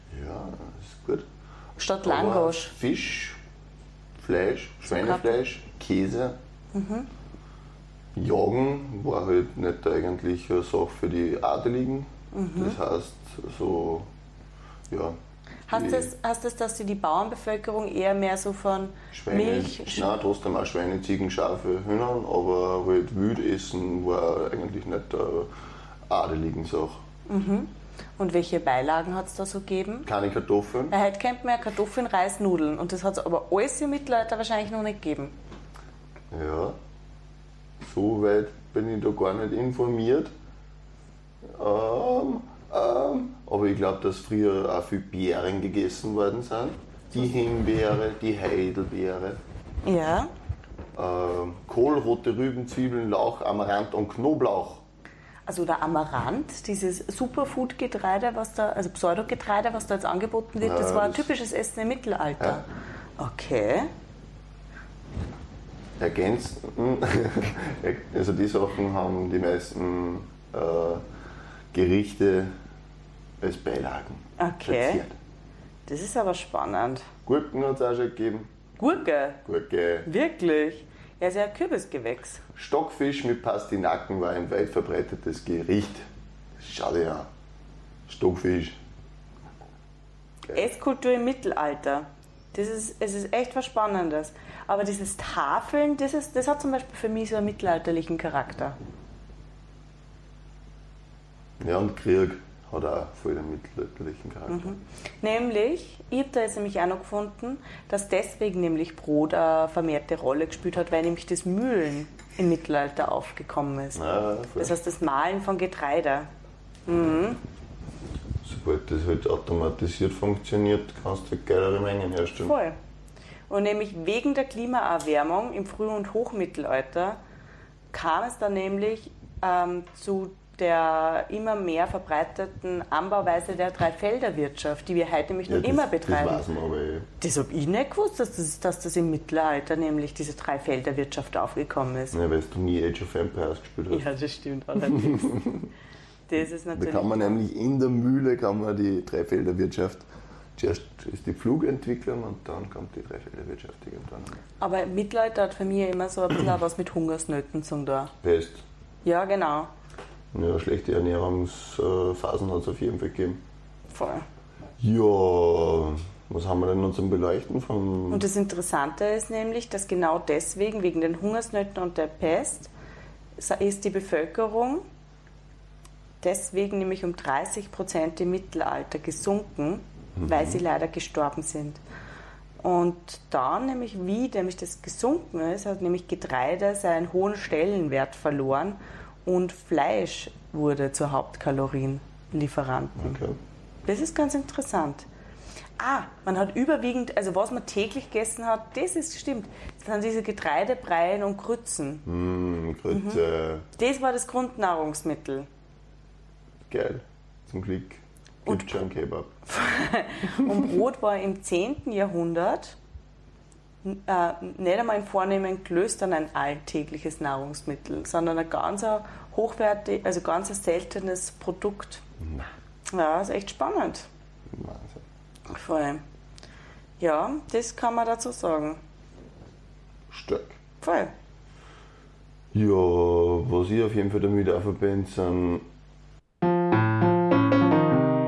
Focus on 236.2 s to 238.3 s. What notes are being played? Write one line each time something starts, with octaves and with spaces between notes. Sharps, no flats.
F3
A2
F3
A2 C#4
C#4
F3
D#3 D#4
C3